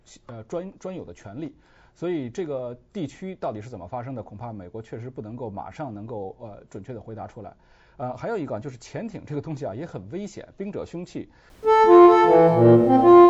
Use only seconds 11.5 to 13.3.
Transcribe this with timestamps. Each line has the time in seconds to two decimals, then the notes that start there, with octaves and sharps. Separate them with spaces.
11.65 A4
11.87 F4
12.07 A4
12.25 E3
12.50 A#2
12.86 C4
13.01 F4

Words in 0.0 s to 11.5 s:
呃专专有的权利。所以这个地区到底是怎么发生的？恐怕美国确实不能够马上能够呃准确地回答出来。呃，还有一个就是潜艇这个东西啊也很危险，兵者凶器。